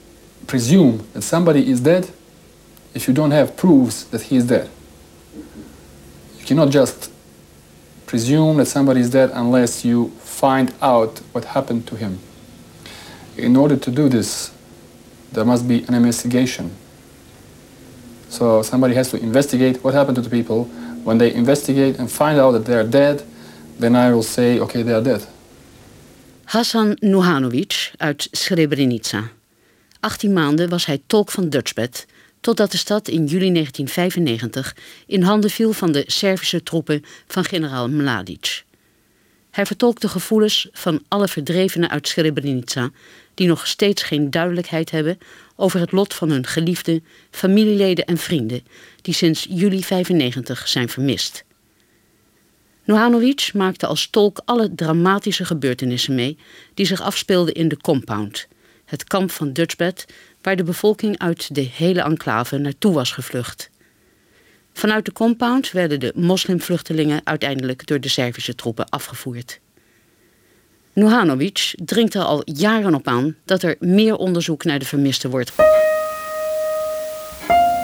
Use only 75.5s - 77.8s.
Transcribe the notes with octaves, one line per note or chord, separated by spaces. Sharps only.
D#5
F5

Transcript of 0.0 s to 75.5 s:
presume that somebody is dead if you don't have proofs that he is dead. You cannot just presume that somebody is dead unless you find out what happened to him. In order to do this, there must be an investigation. So somebody has to investigate what happened to the people. When they investigate and find out that they are dead, then I will say, okay, they are dead. Hassan Nuhanovic uit Srebrenica. 18 maanden was hij tolk van Dutchbed, totdat de stad in juli 1995 in handen viel van de Servische troepen van generaal Mladic. Hij vertolkt de gevoelens van alle verdrevenen uit Srebrenica, die nog steeds geen duidelijkheid hebben over het lot van hun geliefde, familieleden en vrienden, die sinds juli 95 zijn vermist. Nohanovic maakte als tolk alle dramatische gebeurtenissen mee die zich afspeelden in de compound, het kamp van Dutchbed, waar de bevolking uit de hele enclave naartoe was gevlucht. Vanuit de compound werden de moslimvluchtelingen uiteindelijk door de Servische troepen afgevoerd. Nuhanovic dringt er al jaren op aan dat er meer onderzoek naar de vermisten wordt